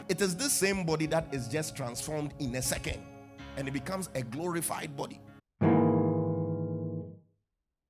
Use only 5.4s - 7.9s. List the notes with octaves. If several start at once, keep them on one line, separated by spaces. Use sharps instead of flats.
G#2 D#3 E3 G#3 A#3